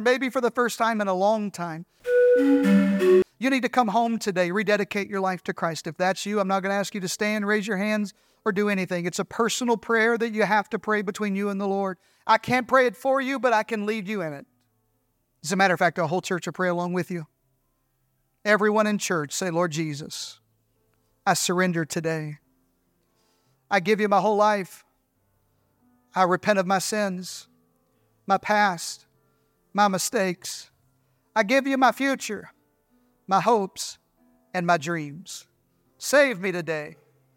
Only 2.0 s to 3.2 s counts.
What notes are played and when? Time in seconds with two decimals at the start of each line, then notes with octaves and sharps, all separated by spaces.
2.05 B4
2.37 C#4
2.63 G3
2.99 F#4